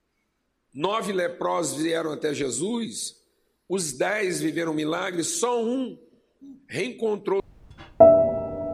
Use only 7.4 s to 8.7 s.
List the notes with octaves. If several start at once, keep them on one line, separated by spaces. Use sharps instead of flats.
E5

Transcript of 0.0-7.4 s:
Nove leprosos vieram até Jesus, os dez viveram milagres, só um reencontrou